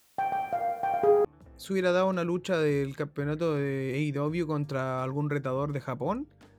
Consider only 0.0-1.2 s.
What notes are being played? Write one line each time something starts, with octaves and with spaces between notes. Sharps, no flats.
G5
G5
F5
G5
F5
G#4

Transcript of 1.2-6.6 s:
se hubiera dado una lucha del campeonato de AEW contra algún retador de Japón,